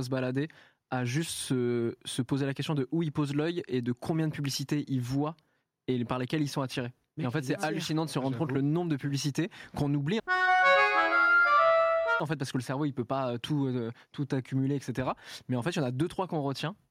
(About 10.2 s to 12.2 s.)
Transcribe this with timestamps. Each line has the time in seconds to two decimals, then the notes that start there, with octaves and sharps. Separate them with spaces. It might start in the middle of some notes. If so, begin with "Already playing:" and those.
10.28 F#4
10.47 F#5
10.64 C#5
10.77 G#4
10.96 E4
11.11 F5
11.46 D5
11.58 E5
12.07 A#4